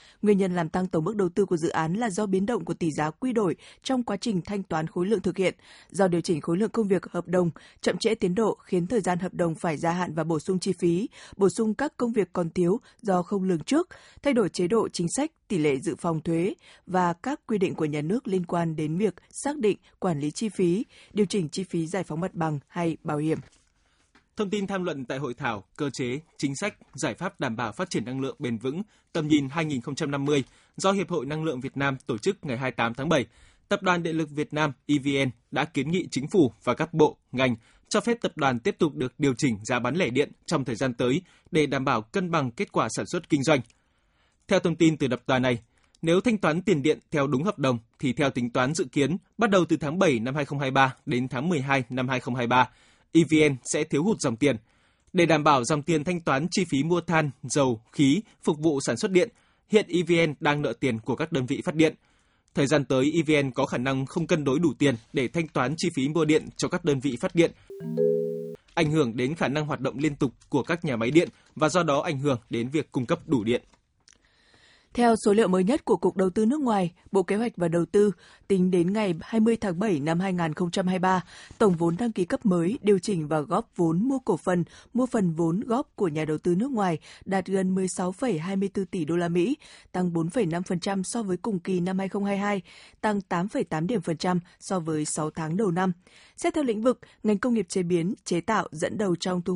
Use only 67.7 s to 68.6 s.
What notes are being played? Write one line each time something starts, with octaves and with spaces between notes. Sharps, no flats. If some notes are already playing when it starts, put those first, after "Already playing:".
Already playing: G4
E3 A#3
G#4 B4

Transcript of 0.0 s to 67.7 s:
Nguyên nhân làm tăng tổng mức đầu tư của dự án là do biến động của tỷ giá quy đổi trong quá trình thanh toán khối lượng thực hiện, do điều chỉnh khối lượng công việc hợp đồng, chậm trễ tiến độ khiến thời gian hợp đồng phải gia hạn và bổ sung chi phí, bổ sung các công việc còn thiếu do không lường trước, thay đổi chế độ chính sách, tỷ lệ dự phòng thuế và các quy định của nhà nước liên quan đến việc xác định quản lý chi phí, điều chỉnh chi phí giải phóng mặt bằng hay bảo hiểm. Thông tin tham luận tại hội thảo cơ chế, chính sách, giải pháp đảm bảo phát triển năng lượng bền vững tầm nhìn 2050 do Hiệp hội Năng lượng Việt Nam tổ chức ngày 28 tháng 7. Tập đoàn Điện lực Việt Nam EVN đã kiến nghị chính phủ và các bộ, ngành cho phép tập đoàn tiếp tục được điều chỉnh giá bán lẻ điện trong thời gian tới để đảm bảo cân bằng kết quả sản xuất kinh doanh. Theo thông tin từ tập đoàn này, nếu thanh toán tiền điện theo đúng hợp đồng thì theo tính toán dự kiến, bắt đầu từ tháng 7 năm 2023 đến tháng 12 năm 2023, EVN sẽ thiếu hụt dòng tiền. Để đảm bảo dòng tiền thanh toán chi phí mua than, dầu, khí phục vụ sản xuất điện, hiện EVN đang nợ tiền của các đơn vị phát điện. Thời gian tới, EVN có khả năng không cân đối đủ tiền để thanh toán chi phí mua điện cho các đơn vị phát điện,